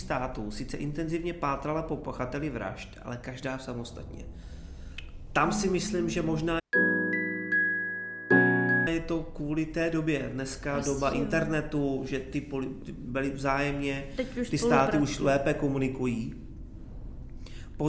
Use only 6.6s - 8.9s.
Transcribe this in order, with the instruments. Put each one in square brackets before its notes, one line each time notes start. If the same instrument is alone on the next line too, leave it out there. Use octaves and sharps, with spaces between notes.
[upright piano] G#2 F#3 B3 [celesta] G#6
[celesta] B6
G#6
[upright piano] B2 F#3 C#4 F#4 [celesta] G#6
[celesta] G#6